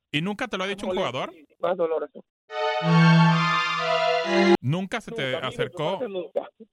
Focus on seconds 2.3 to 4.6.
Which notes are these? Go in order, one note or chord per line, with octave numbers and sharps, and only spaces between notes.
A4 D#5 F#5
E3 A5 C#6 F6 G6
C6 D6 D#6 F6 A6
B4 E5 F5 F6
G3 F4 G#5 B5 A#6 C7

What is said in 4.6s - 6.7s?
¿Nunca se te Nunca, acercó? nunca.